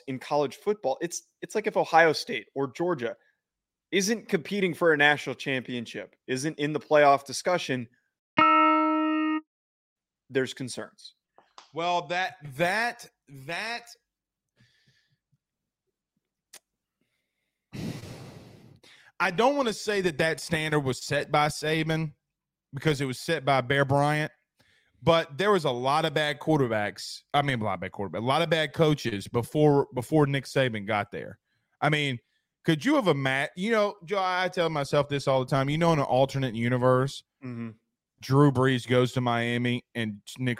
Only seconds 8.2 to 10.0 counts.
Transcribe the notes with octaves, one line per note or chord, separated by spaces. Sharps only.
D#4 E6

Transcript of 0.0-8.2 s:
in college football, it's it's like if Ohio State or Georgia isn't competing for a national championship, isn't in the playoff discussion,